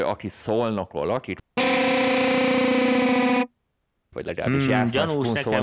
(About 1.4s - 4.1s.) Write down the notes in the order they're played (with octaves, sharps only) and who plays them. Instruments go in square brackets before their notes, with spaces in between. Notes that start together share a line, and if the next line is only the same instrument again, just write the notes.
[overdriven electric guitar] B3 C4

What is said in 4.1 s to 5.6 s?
vagy legalábbis Hmm, hmm, gyanús nekem,